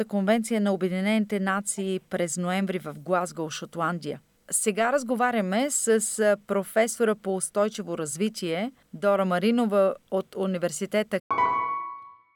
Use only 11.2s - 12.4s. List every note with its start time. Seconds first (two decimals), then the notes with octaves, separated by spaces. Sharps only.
11.31 C#6
11.38 B5
11.45 C#6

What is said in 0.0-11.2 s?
конвенция на Обединените нации през ноември в Глазго, Шотландия. Сега разговаряме с професора по устойчиво развитие Дора Маринова от университета